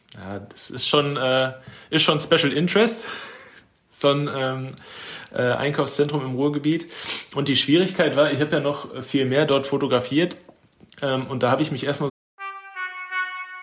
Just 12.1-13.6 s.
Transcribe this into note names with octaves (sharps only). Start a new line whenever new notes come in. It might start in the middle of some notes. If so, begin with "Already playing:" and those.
G4
F#4
F#4